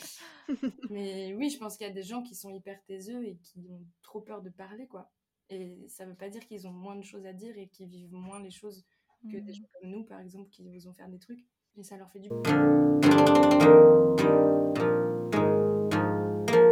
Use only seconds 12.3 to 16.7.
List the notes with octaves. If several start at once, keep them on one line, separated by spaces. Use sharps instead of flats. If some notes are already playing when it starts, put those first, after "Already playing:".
Already playing: A#2 G#3
F2 D3 F3
G2 D3 F3 C4
D4
C4
D4
C4
D4
C4
F2 D#3 A#3
G2 D#3 G3
A#2 F3
G#2 D#3 G#3
G#2 F3
F3 A#3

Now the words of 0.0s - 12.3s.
mais oui je pense qu'il y a des gens qui sont hyper taiseux et qui ont trop peur de parler quoi et ça veut pas dire qu'ils ont moins de choses à dire et qu'ils vivent moins les choses que des mmh. gens comme nous par exemple qui osent faire des trucs et ça leur fait du